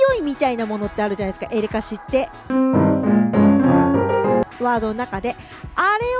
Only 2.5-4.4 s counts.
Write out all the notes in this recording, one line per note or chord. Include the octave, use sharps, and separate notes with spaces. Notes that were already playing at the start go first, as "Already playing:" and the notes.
Already playing: C4
G2 D#3 G3
A#2 G#3
G2 F3 G#3 C#4
C4
F2 C#3 F3 C#4
C#4
G2 G3 G4 A#4
G4 A#4
A#2 G3 G#4 C5